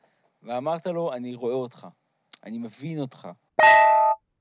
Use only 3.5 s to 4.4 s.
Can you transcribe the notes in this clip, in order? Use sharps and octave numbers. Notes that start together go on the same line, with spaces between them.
D#5 E5 A5